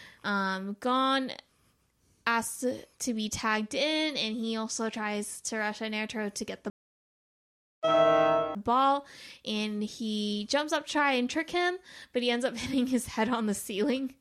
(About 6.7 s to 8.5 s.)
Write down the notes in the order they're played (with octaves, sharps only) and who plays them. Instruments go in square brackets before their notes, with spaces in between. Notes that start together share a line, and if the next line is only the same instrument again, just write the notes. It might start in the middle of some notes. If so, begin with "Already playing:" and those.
[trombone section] A1 D#3 [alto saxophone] E5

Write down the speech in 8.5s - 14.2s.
ball, and he jumps up to try and trick him, but he ends up hitting his head on the ceiling.